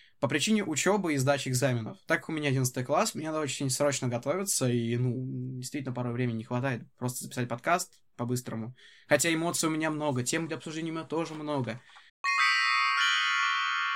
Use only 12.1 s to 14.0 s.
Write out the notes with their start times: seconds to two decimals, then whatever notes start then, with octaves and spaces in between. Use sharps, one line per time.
12.24 C#6 A#6 C7 D#7
12.38 D#6 E6 G6 B6 C#7 D7
12.97 F6 F#6 A6 D7 F#7 G7
13.39 C#6 D6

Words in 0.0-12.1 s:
По причине учебы и сдачи экзаменов. Так как у меня 11 класс, мне надо очень срочно готовиться, и, ну, действительно, порой времени не хватает. Просто записать подкаст по-быстрому. Хотя эмоций у меня много, тем для обсуждения у меня тоже много.